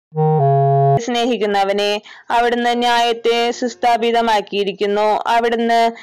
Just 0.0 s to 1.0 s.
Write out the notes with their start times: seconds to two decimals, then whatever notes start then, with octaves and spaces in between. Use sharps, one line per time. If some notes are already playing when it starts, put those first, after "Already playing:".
0.15 D#3
0.40 C#3